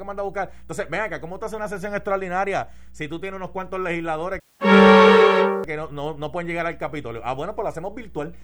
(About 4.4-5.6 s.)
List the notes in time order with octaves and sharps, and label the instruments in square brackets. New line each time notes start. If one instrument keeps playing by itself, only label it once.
[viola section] G3 A4 A#4 C#5